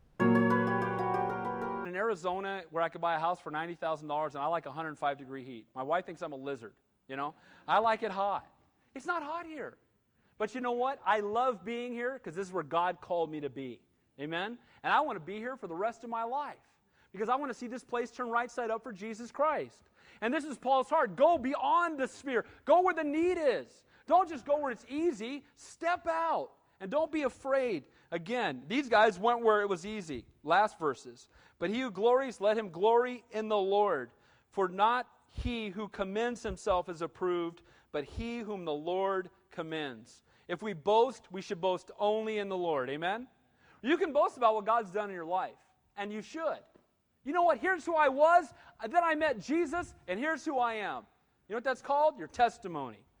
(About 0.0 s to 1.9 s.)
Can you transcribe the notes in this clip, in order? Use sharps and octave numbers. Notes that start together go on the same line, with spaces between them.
A#2 F#3 A#3 C#5
C#5
B4
G4
G4
F#4
G4
A#4
B4
A#4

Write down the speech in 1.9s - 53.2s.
in Arizona where I could buy a house for $90,000 and I like 105 degree heat. My wife thinks I'm a lizard, you know? I like it hot. It's not hot here. But you know what? I love being here because this is where God called me to be. Amen? And I want to be here for the rest of my life because I want to see this place turn right side up for Jesus Christ. And this is Paul's heart. Go beyond the sphere, go where the need is. Don't just go where it's easy, step out. And don't be afraid. Again, these guys went where it was easy. Last verses. But he who glories, let him glory in the Lord. For not he who commends himself is approved, but he whom the Lord commends. If we boast, we should boast only in the Lord. Amen? You can boast about what God's done in your life, and you should. You know what? Here's who I was, then I met Jesus, and here's who I am. You know what that's called? Your testimony.